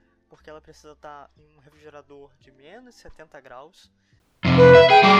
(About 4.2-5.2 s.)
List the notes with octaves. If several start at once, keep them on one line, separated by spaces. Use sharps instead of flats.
F2 C3
B4
E5
G#4 G5
G3 F#4 G#4 D6